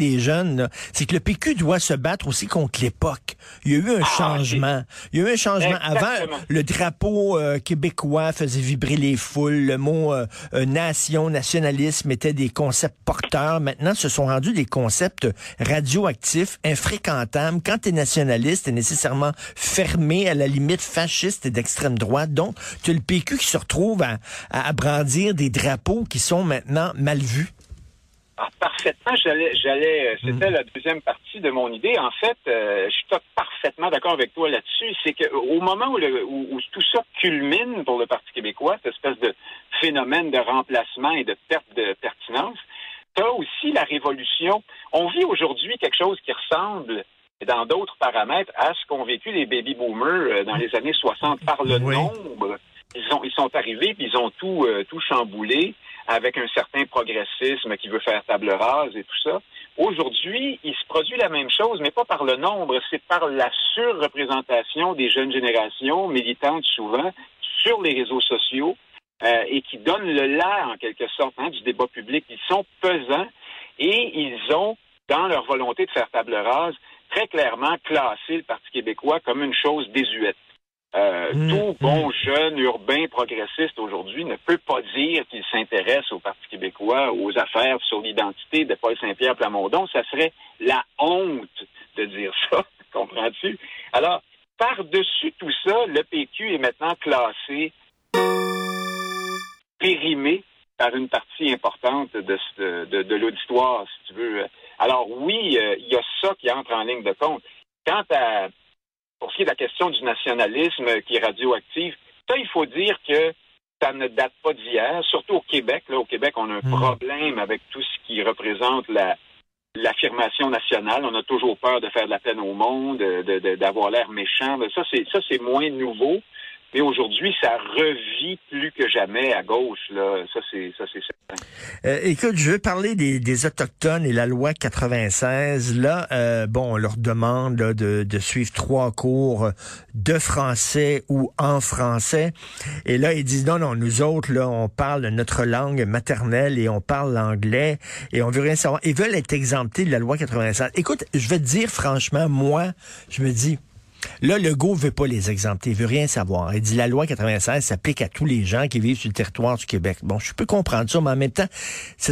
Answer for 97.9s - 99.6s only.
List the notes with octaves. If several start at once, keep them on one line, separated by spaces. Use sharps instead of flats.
F#3 F#4 A#4 D6 A6